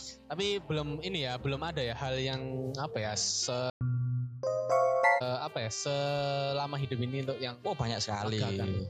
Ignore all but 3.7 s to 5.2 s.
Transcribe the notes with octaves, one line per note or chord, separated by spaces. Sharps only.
B2
C5 D#5
C5 E5 F5 C#6
C#5 F5 A5 A#5 B6 C7